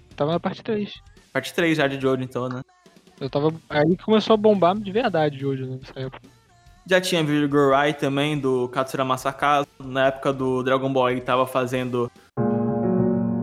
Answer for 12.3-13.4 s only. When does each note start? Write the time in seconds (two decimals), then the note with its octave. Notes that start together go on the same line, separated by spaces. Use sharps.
12.37 A#2 G#3
12.68 A#2
12.83 F#3
12.98 A#2